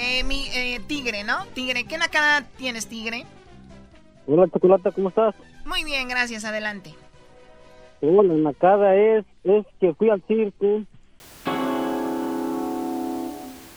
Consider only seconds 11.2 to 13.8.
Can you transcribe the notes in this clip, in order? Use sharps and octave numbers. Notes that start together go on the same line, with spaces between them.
C4 D4 E4 F#4 G#4 C#5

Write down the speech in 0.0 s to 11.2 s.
Eh, mi eh, tigre, ¿no? Tigre, ¿qué nacada tienes, tigre? Hola, Chocolata, ¿cómo estás? Muy bien, gracias, adelante. Hola, la nacada es, es que fui al circo